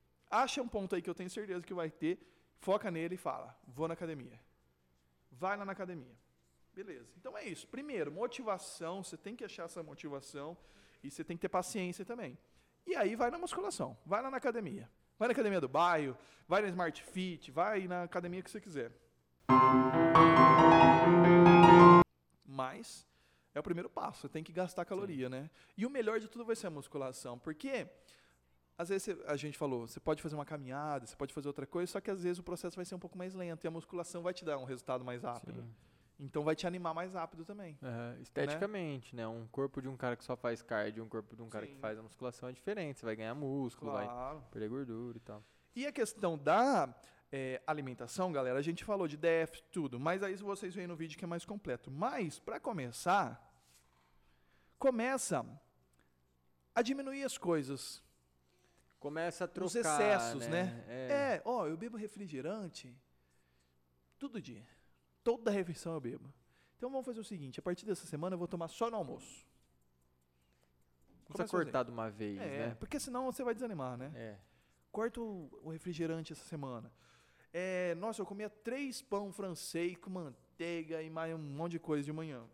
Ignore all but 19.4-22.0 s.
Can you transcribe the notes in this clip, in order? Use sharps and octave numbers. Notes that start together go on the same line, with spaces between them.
C3 C6
C3
E3
E3 C#6
C3 C6
E3 A#5
G#5
C3 A#5
F3
F3
F3 G#5
A#5
F3
C6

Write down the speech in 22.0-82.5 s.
Mas é o primeiro passo, você tem que gastar caloria, né? E o melhor de tudo vai ser a musculação, porque às vezes a gente falou, você pode fazer uma caminhada, você pode fazer outra coisa, só que às vezes o processo vai ser um pouco mais lento e a musculação vai te dar um resultado mais rápido. Sim. Então vai te animar mais rápido também. Aham, Esteticamente, né? Um corpo de um cara que só faz cardio e um corpo de um cara Sim. que faz a musculação é diferente. Você vai ganhar músculo, vai Claro. perder gordura e tal. E a questão da é, alimentação, galera, a gente falou de déficit, tudo, mas aí vocês veem no vídeo que é mais completo. Mas, para começar, começa a diminuir as coisas, Começa a trocar, os excessos, né? É. É, ó, eu bebo refrigerante todo dia. Toda refeição eu bebo. Então vamos fazer o seguinte, a partir dessa semana eu vou tomar só no almoço. Começa a de uma vez, É, né? porque senão você vai desanimar, né? É. Corta o, o refrigerante essa semana. É, nossa, eu comia três pão francês com manteiga e mais um monte de coisa de manhã.